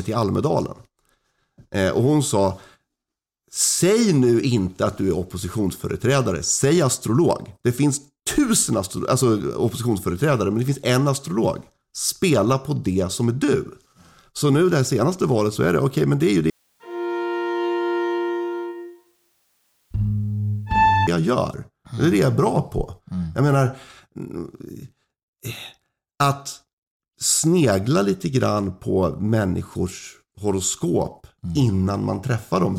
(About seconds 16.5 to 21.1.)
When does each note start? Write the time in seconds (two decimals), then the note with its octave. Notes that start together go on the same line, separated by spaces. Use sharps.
16.86 F4 A#4
19.94 G#2
20.71 G2 A5